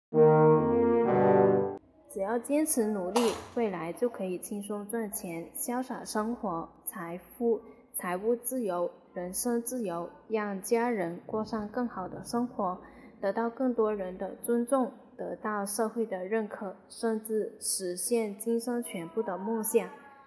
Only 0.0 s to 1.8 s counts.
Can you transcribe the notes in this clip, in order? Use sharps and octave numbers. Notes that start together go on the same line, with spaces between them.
D#3 A#3
F2
G2 B2 D3 G3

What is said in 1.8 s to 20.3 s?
只要坚持努力，未来就可以轻松赚钱、潇洒生活、财富、财务自由、人生自由，让家人过上更好的生活，得到更多人的尊重，得到社会的认可，甚至实现今生全部的梦想。